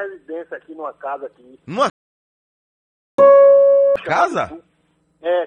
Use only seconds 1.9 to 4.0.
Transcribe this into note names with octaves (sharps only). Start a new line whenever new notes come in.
C#5